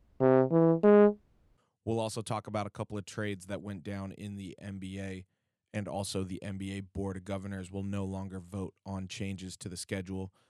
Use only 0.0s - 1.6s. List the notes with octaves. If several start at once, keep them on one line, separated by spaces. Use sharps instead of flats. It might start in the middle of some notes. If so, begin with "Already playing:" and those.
C3
E3
G#3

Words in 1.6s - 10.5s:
We'll also talk about a couple of trades that went down in the NBA, and also the NBA Board of Governors will no longer vote on changes to the schedule